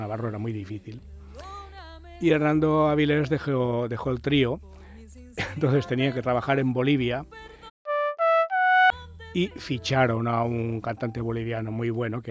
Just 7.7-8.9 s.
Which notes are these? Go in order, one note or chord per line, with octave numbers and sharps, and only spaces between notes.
D5
E5
F#5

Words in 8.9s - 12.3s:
y ficharon a un cantante boliviano muy bueno que